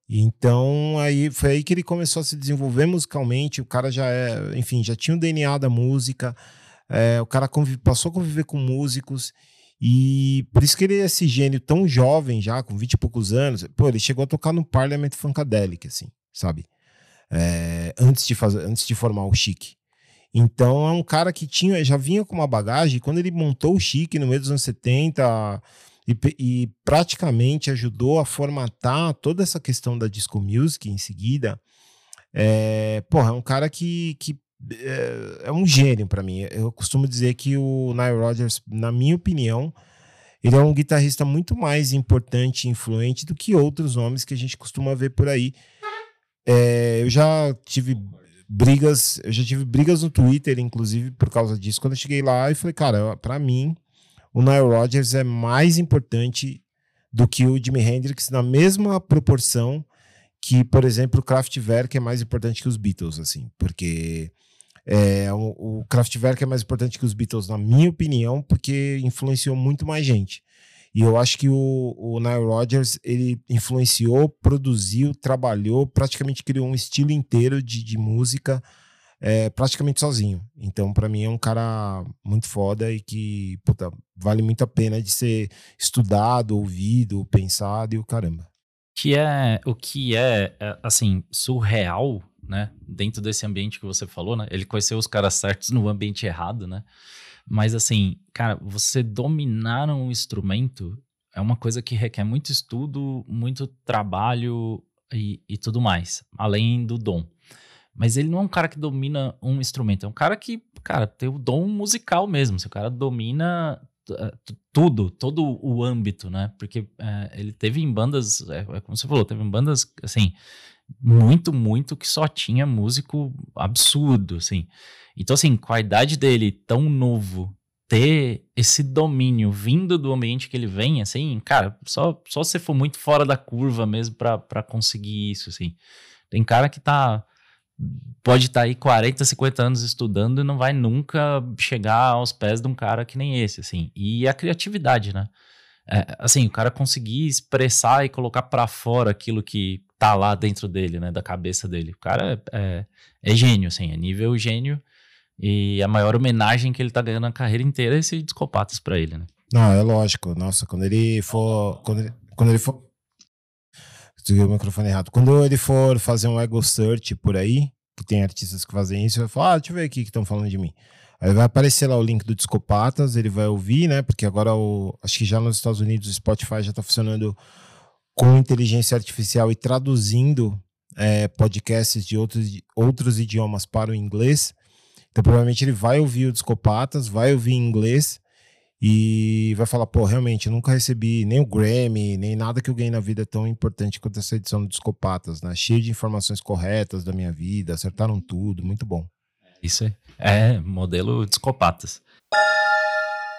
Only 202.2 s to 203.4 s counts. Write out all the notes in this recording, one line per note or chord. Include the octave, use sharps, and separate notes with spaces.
D#5 G#5 F6 A6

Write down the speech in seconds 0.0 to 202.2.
Então aí foi aí que ele começou a se desenvolver musicalmente. O cara já é, enfim, já tinha o DNA da música. é, o cara convive- passou a conviver com músicos e por isso que ele é esse gênio tão jovem já, com 20 e poucos anos. Pô, ele chegou a tocar no Parliament Funkadelic, assim, sabe? É, antes de fazer, antes de formar o Chic. Então é um cara que tinha, já vinha com uma bagagem. Quando ele montou o Chic no meio dos anos 70 e, e praticamente ajudou a formatar toda essa questão da disco music em seguida, é, porra, é um cara que, que é, é um gênio pra mim. Eu costumo dizer que o Nile Rodgers, na minha opinião, ele é um guitarrista muito mais importante e influente do que outros nomes que a gente costuma ver por aí. É, eu já tive brigas, eu já tive brigas no Twitter, inclusive, por causa disso. Quando eu cheguei lá, eu falei, cara, pra mim, o Nile Rodgers é mais importante do que o Jimi Hendrix na mesma proporção que, por exemplo, o Kraftwerk é mais importante que os Beatles, assim, porque é, o, o Kraftwerk é mais importante que os Beatles, na minha opinião, porque influenciou muito mais gente. E eu acho que o, o Nile Rodgers, ele influenciou, produziu, trabalhou, praticamente criou um estilo inteiro de, de música é, praticamente sozinho. Então, pra mim, é um cara muito foda e que, puta, vale muito a pena de ser estudado, ouvido, pensado e o caramba. que é o que é, é, assim surreal, né? Dentro desse ambiente que você falou, né? Ele conheceu os caras certos no ambiente errado, né? Mas assim, cara, você dominar um instrumento é uma coisa que requer muito estudo, muito trabalho e, e tudo mais, além do dom. Mas ele não é um cara que domina um instrumento, é um cara que, cara, tem o dom musical mesmo. Se o cara domina eh, tudo, todo o âmbito, né? Porque eh, ele teve em bandas, é, é como você falou, teve em bandas, assim, muito, muito que só tinha músico absurdo, assim. Então, assim, com a idade dele tão novo, ter esse domínio vindo do ambiente que ele vem, assim, cara, só, só se for muito fora da curva mesmo pra conseguir isso, assim. Tem cara que tá. Pode estar aí 40, 50 anos estudando e não vai nunca chegar aos pés de um cara que nem esse, assim. E a criatividade, né? É, assim, o cara conseguir expressar e colocar pra fora aquilo que tá lá dentro dele, né? Da cabeça dele. O cara é, é, é gênio, assim, é nível gênio. E a maior homenagem que ele tá ganhando na carreira inteira é esse Discopatas pra ele, né? Não, é lógico. Nossa, quando ele for. Quando ele, quando ele for. Desliguei o microfone errado. Quando ele for fazer um ego search por aí, que tem artistas que fazem isso, vai falar: ah, deixa eu ver aqui que estão falando de mim. Aí vai aparecer lá o link do Discopatas, ele vai ouvir, né? Porque agora o. Acho que já nos Estados Unidos o Spotify já tá funcionando com inteligência artificial e traduzindo é, podcasts de outros, outros idiomas para o inglês. Então, provavelmente ele vai ouvir o Discopatas, vai ouvir em inglês e vai falar, pô, realmente, eu nunca recebi nem o Grammy, nem nada que eu ganhei na vida tão importante quanto essa edição do Discopatas, né? Cheio de informações corretas da minha vida, acertaram tudo, muito bom. Isso é, é modelo Discopatas.